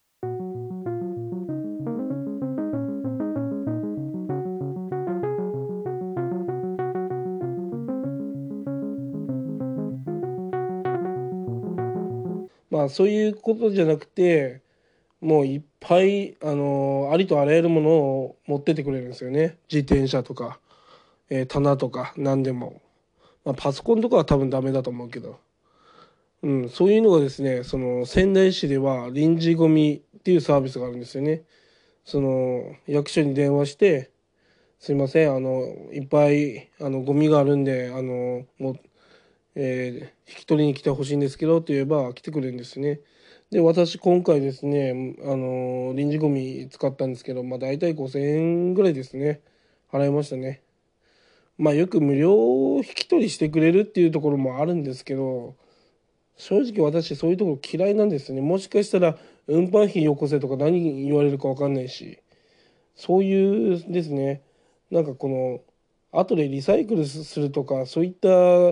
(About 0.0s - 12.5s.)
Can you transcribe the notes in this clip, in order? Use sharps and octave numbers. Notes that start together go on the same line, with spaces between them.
A#2 F#4
F#3
A#2
F#3
A#2 F4
F#3
A#2
F#3
C#3 D#4
G#3
C#3
A#3
G#3 C4
C#3 C#4
G#3
C#3 C4
G#3 D#4
A#2 C#4
G#3
A#2 C4
G#3 D#4
A#2 C#4
G#3
A#2 D#4
G#3
C#3
F#3
C#3 F#4
F#3
C#3
F#3
C#3 F#4
F#3 F4
C3 G#4
F#3
C3
F#3
C3 F#4
F#3
C3 F4
F#3
C3 F#4
F#3
C3 F#4
F#3 F#4
C3 F#4
F#3
C3 F4
F#3
C#3 A#3
G#3 C4
C#3 C#4
G#3
C#3
G#3
C#3 C#4
G#3
C3
D#3 G#3
C3 C4
D#3 G#3
C3 C4
D#3 G#3
C3
D#3 G#3 F4
C3 F#4
F#3
C3 F#4
F#3
C3 F#4
F4
F#3 F#4
C3
F#3
A#2
F3 G#3
A#2 F#4
F3 G#3
A#2
F3 G#3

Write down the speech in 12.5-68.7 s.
まあそういうことじゃなくてもういっぱいあのありとあらゆるものを持ってってくれるんですよね自転車とか、えー、棚とか何でも。まあ、パソコンとかは多分ダメだと思うけど、うん、そういうのがですねその仙台市では臨時ゴミっていうサービスがあるんですよね。その役所に電話して「すいませんあのいっぱいあのゴミがあるんであのもう、えー、引き取りに来てほしいんですけど」って言えば来てくれるんですね。で私今回ですねあの臨時ゴミ使ったんですけど、まあ、大体5,000円ぐらいですね。払いましたね。まあよく無料引き取りしてくれるっていうところもあるんですけど正直私そういうところ嫌いなんですね。もしかしたら運搬費よこせとか何言われるか分かんないしそういうですね。なんかこの後でリサイクルするとかそういった